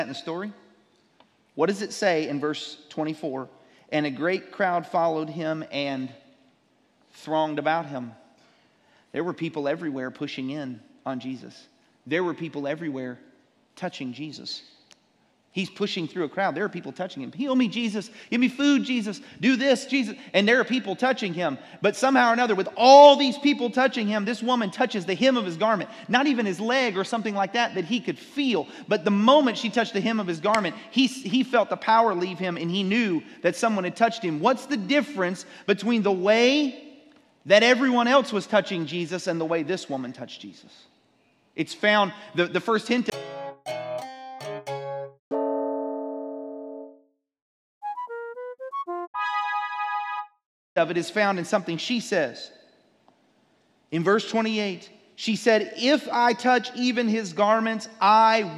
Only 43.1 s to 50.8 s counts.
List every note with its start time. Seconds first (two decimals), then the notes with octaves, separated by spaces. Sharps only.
43.12 C#3 E3 C#4
43.66 B2 E3 D#4 F#5
43.98 B3 C4
44.40 D3 G3 G#3
44.67 C#3 C#5 G#5
45.31 C#4 A4 C#5 D#5 E5 A5
47.83 G#5
47.96 B5
48.09 A#4
48.35 B4
48.59 C5
48.72 C#6
48.87 F4
49.14 G#5 B5 D#6